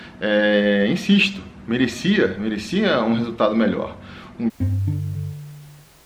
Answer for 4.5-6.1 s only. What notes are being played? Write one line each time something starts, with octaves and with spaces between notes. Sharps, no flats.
G2 C4
D3 D4
D3